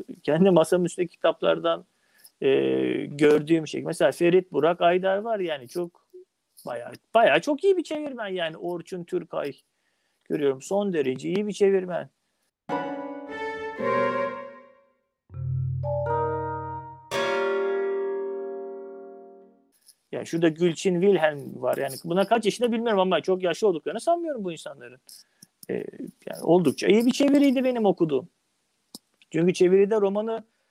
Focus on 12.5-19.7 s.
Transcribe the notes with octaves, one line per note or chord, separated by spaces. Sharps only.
C#4 D4 B4 F#5 B5
A4
B2 G3 A3 A#4 C5 C#5
F#2 C3
D5 G#5 A5
D#4 A#4
G3 A#3 C#4 F4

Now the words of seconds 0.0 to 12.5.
kendi masamın üstündeki kitaplardan e, gördüğüm şey. Mesela Ferit Burak Aydar var yani çok bayağı bayağı çok iyi bir çevirmen yani Orçun Türkay görüyorum son derece iyi bir çevirmen.